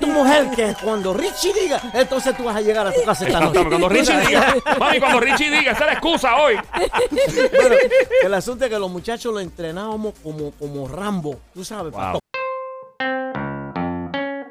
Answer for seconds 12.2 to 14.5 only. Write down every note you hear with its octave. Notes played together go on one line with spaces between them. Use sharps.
C5
C4
C#2
F2
C#4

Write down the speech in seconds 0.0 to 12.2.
a tu mujer que cuando Richie diga, entonces tú vas a llegar a tu casa esta noche. Cuando Richie diga, mami, cuando Richie diga, esa es la excusa hoy. Bueno, el asunto es que los muchachos lo entrenábamos como, como Rambo, tú sabes, para Wow.